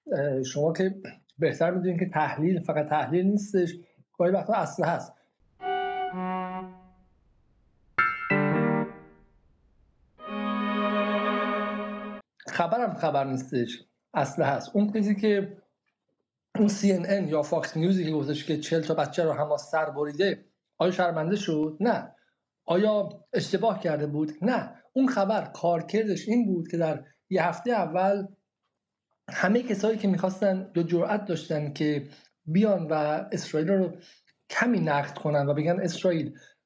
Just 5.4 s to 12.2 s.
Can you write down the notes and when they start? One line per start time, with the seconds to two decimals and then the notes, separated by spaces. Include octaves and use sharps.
5.62 G4 F#5
6.11 F#3
7.98 E6 F6 G6 A6 C7 C#7
8.30 D3 G3 B6 E7
8.51 D#3 G3 A#3
10.24 G#3 B3 C#5 D#5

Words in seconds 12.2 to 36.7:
خبرم خبر نیستش. اصل هست. اون چیزی که اون CNN یا فاکس نیوزی که گفتش که 40 تا بچه رو حماس سر بریده آیا شرمنده شد؟ نه. آیا اشتباه کرده بود؟ نه. اون خبر کارکردش این بود که در یه هفته اول همه کسایی که می‌خواستن دو جرأت داشتن که بیان و اسرائیل رو کمی نقد کنن و بگن اسرائیل